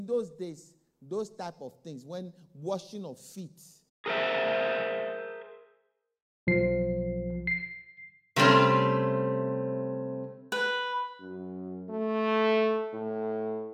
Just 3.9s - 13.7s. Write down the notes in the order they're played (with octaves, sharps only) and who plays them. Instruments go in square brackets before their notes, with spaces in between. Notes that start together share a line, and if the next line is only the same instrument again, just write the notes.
[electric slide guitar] G#4 A#4 C5 E5
[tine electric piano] B1 F3 C7
C7
[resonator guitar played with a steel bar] C3 G3 A3 C4 C#4
[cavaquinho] B4
[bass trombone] F#2
A3
A2